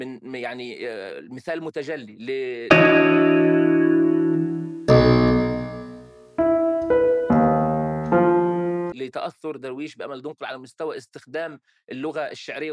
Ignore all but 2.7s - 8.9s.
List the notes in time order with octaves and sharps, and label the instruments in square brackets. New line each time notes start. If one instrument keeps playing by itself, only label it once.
[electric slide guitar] E3 D4 E4 F#4 C#5 D#5
[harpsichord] B1
[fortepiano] E4
B4
D#2
F3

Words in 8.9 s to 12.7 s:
لتأثر درويش بأمل دنقل على مستوى استخدام اللغة الشعرية